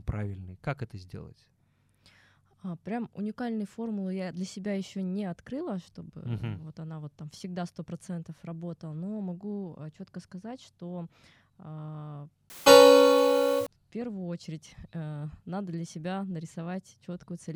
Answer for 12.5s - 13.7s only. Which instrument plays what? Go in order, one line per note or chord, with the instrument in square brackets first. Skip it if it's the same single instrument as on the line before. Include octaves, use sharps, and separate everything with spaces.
[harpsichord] C#4 B4 A5 A#5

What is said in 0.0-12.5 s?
правильный? Как это сделать? А, прям уникальной формулы я для себя еще не открыла, чтобы uh-huh. вот она вот там всегда сто процентов работала, но могу а, четко сказать, что а,